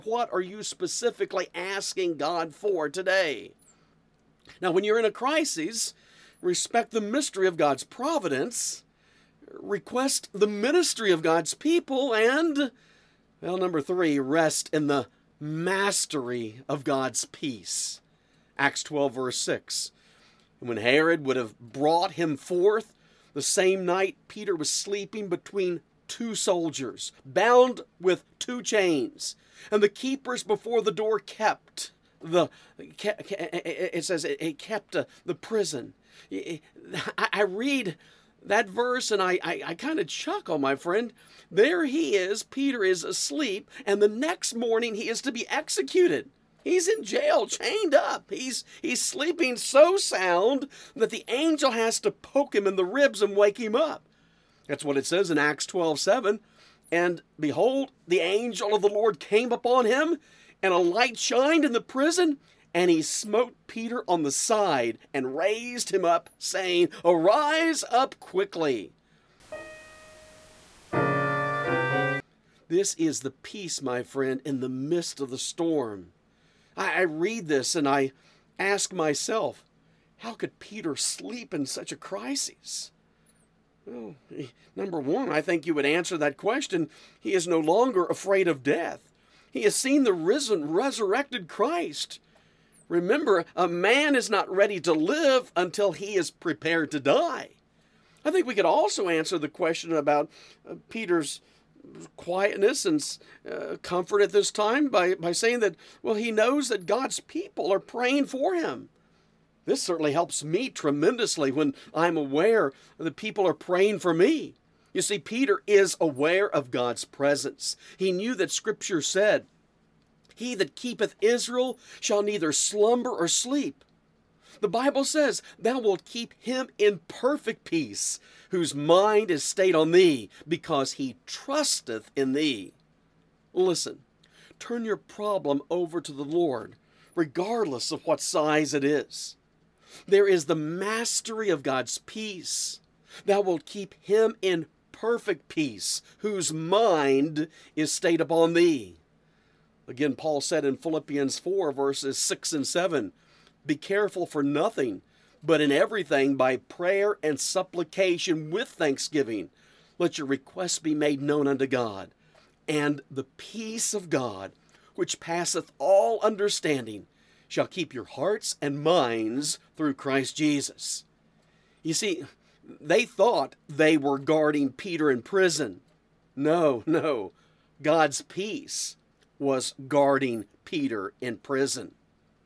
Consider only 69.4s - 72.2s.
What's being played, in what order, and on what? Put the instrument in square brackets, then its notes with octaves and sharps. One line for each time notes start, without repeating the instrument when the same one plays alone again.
[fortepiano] D#5
[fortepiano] A#1 C#3 D#5 [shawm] D5
[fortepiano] C3 F4 B4 [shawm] G4
[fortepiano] C#3 C4 F#5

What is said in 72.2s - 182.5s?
This is the peace, my friend, in the midst of the storm. I, I read this and I ask myself, how could Peter sleep in such a crisis? Well, number one, I think you would answer that question. He is no longer afraid of death. He has seen the risen, resurrected Christ. Remember, a man is not ready to live until he is prepared to die. I think we could also answer the question about uh, Peter's quietness and uh, comfort at this time by, by saying that, well, he knows that God's people are praying for him. This certainly helps me tremendously when I'm aware that people are praying for me. You see, Peter is aware of God's presence. He knew that Scripture said, He that keepeth Israel shall neither slumber or sleep. The Bible says, Thou wilt keep him in perfect peace, whose mind is stayed on thee, because he trusteth in thee. Listen, turn your problem over to the Lord, regardless of what size it is. There is the mastery of God's peace. Thou wilt keep him in perfect peace, whose mind is stayed upon thee. Again, Paul said in Philippians 4, verses 6 and 7 Be careful for nothing, but in everything by prayer and supplication with thanksgiving. Let your requests be made known unto God. And the peace of God, which passeth all understanding, shall keep your hearts and minds through Christ Jesus. You see, they thought they were guarding Peter in prison. No, no. God's peace was guarding Peter in prison.